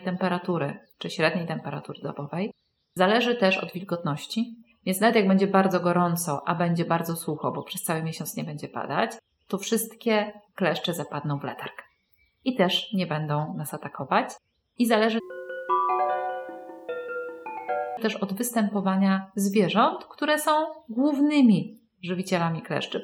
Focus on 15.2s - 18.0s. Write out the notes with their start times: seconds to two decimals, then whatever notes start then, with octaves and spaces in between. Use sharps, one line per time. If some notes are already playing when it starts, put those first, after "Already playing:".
Already playing: F#4
15.30 C5
15.49 C5
15.69 F#4 B5 D6
15.89 F#4 F#5 A5
15.99 D5 F#5
16.09 C5 E5
16.29 C5
16.49 E4
16.69 E4
16.89 B4 E5
17.08 B4
17.29 E4
17.46 E4 A5
17.57 G5
17.68 B4 D5 F#5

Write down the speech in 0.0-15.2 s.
temperatury, czy średniej temperatury dobowej. Zależy też od wilgotności, więc nawet jak będzie bardzo gorąco, a będzie bardzo sucho, bo przez cały miesiąc nie będzie padać, to wszystkie kleszcze zapadną w letarg. I też nie będą nas atakować. I zależy